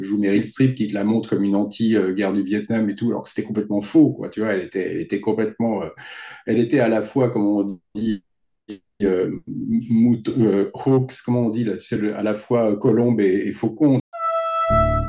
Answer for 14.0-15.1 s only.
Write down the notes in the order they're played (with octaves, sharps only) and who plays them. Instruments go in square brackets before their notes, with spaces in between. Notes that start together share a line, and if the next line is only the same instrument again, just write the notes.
[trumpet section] E5
[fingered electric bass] D1 A2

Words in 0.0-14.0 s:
joue Meryl Streep, qui te la montre comme une anti-guerre du Vietnam et tout, alors que c'était complètement faux, quoi. Tu vois, elle était, elle était complètement, euh, elle était à la fois, comme on dit, hawks, comment on dit là, tu à la fois colombe et, et faucon,